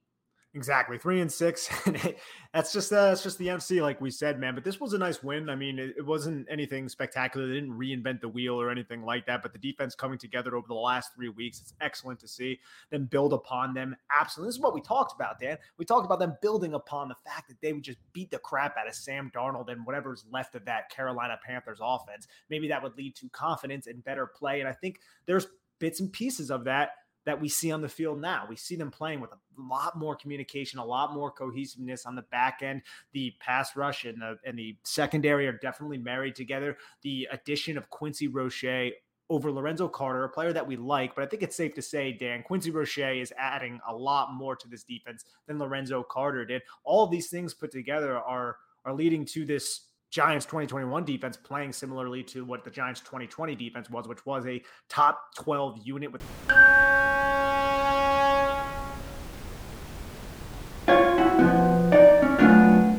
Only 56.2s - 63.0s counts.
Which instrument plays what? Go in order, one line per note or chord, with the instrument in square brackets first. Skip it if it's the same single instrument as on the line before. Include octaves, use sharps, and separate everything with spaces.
[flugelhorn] C#4 [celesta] G6
[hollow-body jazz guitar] F4 C#5
E4 F#4
B2 F3 B3
D#4 D5
C#4
F#2 C3 A3 B3 D4 F4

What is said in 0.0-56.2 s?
Exactly, three and six, and that's just uh, that's just the NFC, like we said, man. But this was a nice win. I mean, it, it, wasn't anything spectacular. They didn't reinvent the wheel or anything like that. But the defense coming together over the last three weeks, it's excellent to see them build upon them. Absolutely, this is what we talked about, Dan. We talked about them building upon the fact that they would just beat the crap out of Sam Darnold and whatever's left of that Carolina Panthers offense. Maybe that would lead to confidence and better play. And I think there's bits and pieces of that that we see on the field now. We see them playing with a lot more communication, a lot more cohesiveness on the back end. The pass rush and the and the secondary are definitely married together. The addition of Quincy Roche over Lorenzo Carter, a player that we like, but I think it's safe to say, Dan, Quincy Roche is adding a lot more to this defense than Lorenzo Carter did. All of these things put together are are leading to this Giants 2021 defense playing similarly to what the Giants 2020 defense was, which was a top 12 unit with